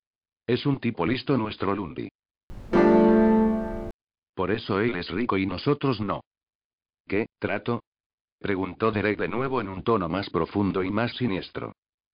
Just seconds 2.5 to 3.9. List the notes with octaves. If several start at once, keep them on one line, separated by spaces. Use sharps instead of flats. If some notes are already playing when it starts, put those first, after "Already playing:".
F3 G3 A3 D4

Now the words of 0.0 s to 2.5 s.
Es un tipo listo nuestro Lundi.